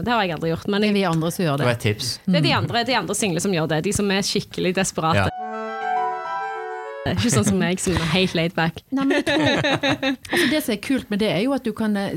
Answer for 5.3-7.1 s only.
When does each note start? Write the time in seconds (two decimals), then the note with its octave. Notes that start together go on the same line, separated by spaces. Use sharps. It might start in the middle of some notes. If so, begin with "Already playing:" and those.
Already playing: F#5
5.38 A3
5.52 E5
5.67 G5
5.81 A4 F#5
5.96 F#4 B5
6.11 E5
6.25 G5 B5
6.40 A4
6.55 F#4
6.69 A4
6.85 C#5